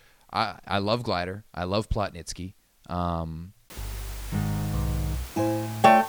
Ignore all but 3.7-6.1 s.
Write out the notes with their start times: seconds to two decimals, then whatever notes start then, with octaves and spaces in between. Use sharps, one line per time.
3.77 G1
4.32 G#2 D#3
4.73 B1
5.36 A2 E4 C5 G#5
5.84 A3 F4 C#5 D5 E5 G5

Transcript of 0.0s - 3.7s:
I I love Gladyr. I love Plotnytskyi. Um,